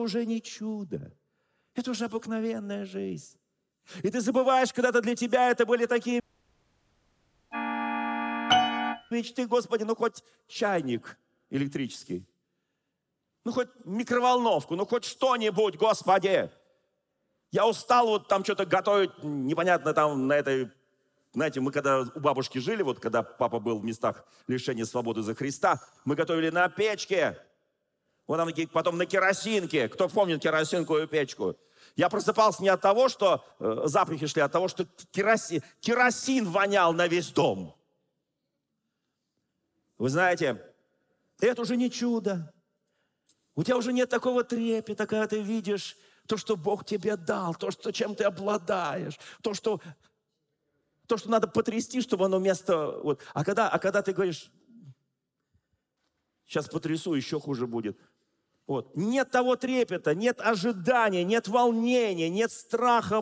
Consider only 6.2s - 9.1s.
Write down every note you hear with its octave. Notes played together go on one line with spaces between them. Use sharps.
A#3 D4 G#5
F#5 F#7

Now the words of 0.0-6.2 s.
уже не чудо. Это уже обыкновенная жизнь. И ты забываешь, когда-то для тебя это были такие